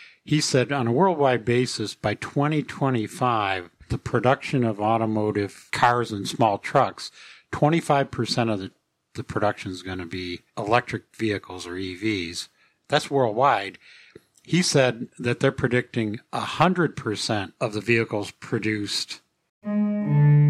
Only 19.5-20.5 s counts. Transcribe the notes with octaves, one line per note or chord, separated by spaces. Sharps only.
G#3
D3